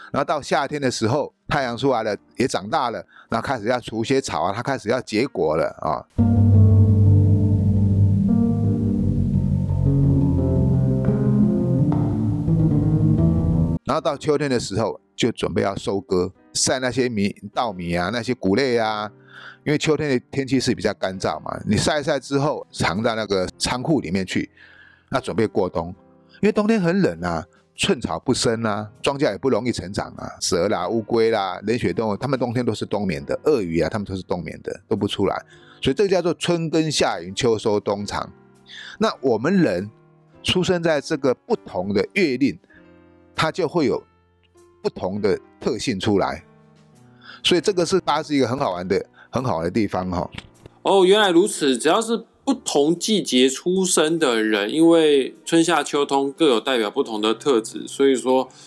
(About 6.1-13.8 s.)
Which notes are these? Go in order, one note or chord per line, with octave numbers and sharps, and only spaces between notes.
G2 A#3
G2
A1 A3
G2
G2
D3
A1
G2
G2
G2
G#1
G#1
G#1 A#3
G#1
G2
G2
F#1
F#1
F#1
F#1
F#1
C#3
F2
F2
C3
C2
C3
C3
C3 G#3
C3
C3 F3
C3
A1 D3
A2
A2
A1
A1 E3
D#3
A1
D3
A1 D#3
A2
E2 E3
F#1
E2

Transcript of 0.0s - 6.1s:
然后到夏天的时候，太阳出来了，也长大了，然后开始要除些草啊，它开始要结果了啊。